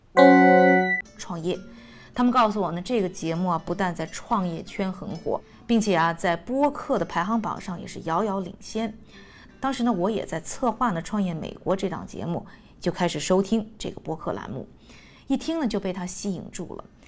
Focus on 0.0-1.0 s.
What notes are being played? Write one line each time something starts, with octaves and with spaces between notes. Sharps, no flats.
F#3 C#4 C5 F#5 B6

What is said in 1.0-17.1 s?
创业。他们告诉我呢，这个节目啊不但在创业圈很火，并且啊在播客的排行榜上也是遥遥领先。当时呢，我也在策划呢《创业美国》这档节目，就开始收听这个播客栏目，一听呢就被它吸引住了。